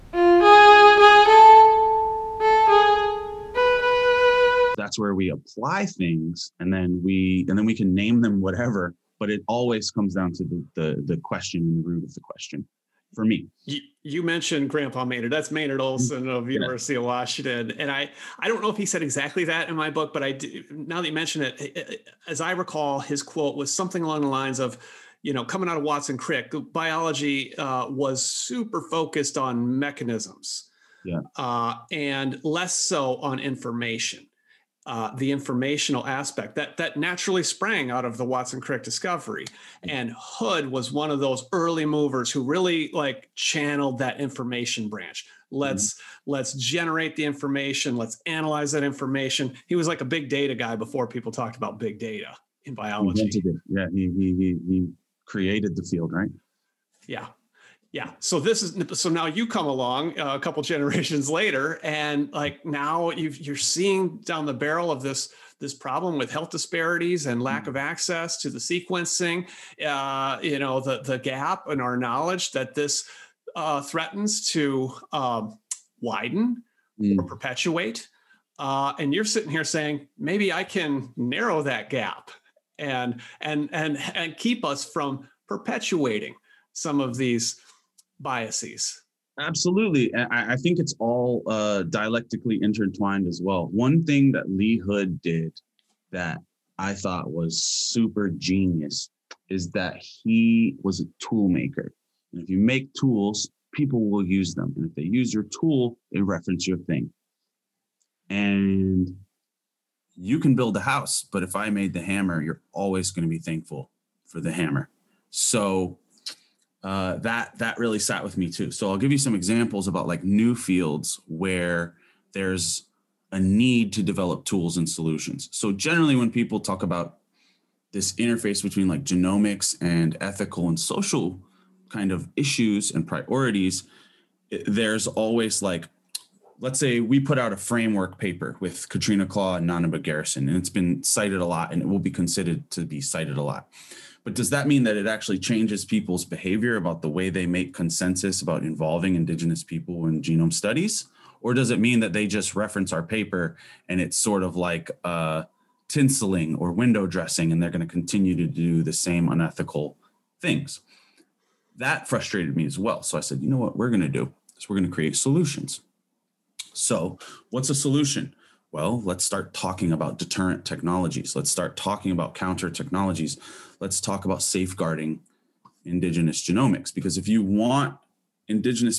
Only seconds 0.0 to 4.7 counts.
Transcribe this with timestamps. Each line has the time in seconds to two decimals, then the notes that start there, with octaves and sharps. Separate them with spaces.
0.15 F4
0.43 G#4
1.00 G#4
1.28 A4
2.42 A4
2.70 G#4
3.55 B4
3.82 B4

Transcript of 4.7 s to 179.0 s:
that's where we apply things and then we and then we can name them whatever, but it always comes down to the, the, the question and the root of the question for me. You, you, mentioned Grandpa Maynard. That's Maynard Olson of University of Washington, and I I don't know if he said exactly that in my book, but I do, now that you mention it, as I recall, his quote was something along the lines of, you know, coming out of Watson Crick, biology uh, was super focused on mechanisms, yeah, uh, and less so on information uh, the informational aspect that that naturally sprang out of the Watson Crick discovery. And Hood was one of those early movers who really like channeled that information branch. Let's mm-hmm. let's generate the information. Let's analyze that information. He was like a big data guy before people talked about big data in biology. He yeah, he, he he he created the field, right? Yeah, yeah. So this is so now you come along uh, a couple generations later, and like now you are seeing down the barrel of this this problem with health disparities and lack of access to the sequencing. Uh, you know the the gap in our knowledge that this uh, threatens to um, widen mm. or perpetuate. Uh, and you're sitting here saying maybe I can narrow that gap and and and and keep us from perpetuating some of these biases. Absolutely. I, I think it's all uh, dialectically intertwined as well. One thing that Lee Hood did that I thought was super genius is that he was a tool maker. And if you make tools, people will use them. And if they use your tool, they reference your thing. And you can build a house, but if I made the hammer, you're always going to be thankful for the hammer. So uh, that that really sat with me too. So I'll give you some examples about like new fields where there's a need to develop tools and solutions. So generally, when people talk about this interface between like genomics and ethical and social kind of issues and priorities, there's always like, let's say we put out a framework paper with Katrina Claw and Nana Garrison, and it's been cited a lot and it will be considered to be cited a lot. But does that mean that it actually changes people's behavior about the way they make consensus about involving Indigenous people in genome studies? Or does it mean that they just reference our paper and it's sort of like uh, tinseling or window dressing and they're going to continue to do the same unethical things? That frustrated me as well. So I said, you know what we're going to do is we're going to create solutions. So, what's a solution? Well, let's start talking about deterrent technologies. Let's start talking about counter technologies. Let's talk about safeguarding indigenous genomics. Because if you want indigenous